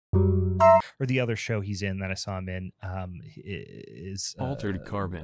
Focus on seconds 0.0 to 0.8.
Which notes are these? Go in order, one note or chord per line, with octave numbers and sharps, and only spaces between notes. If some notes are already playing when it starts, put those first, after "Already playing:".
F#2 F#3 G3
E5 A#5 C6 E6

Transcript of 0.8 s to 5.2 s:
or the other show he's in that i saw him in um is uh, altered carbon.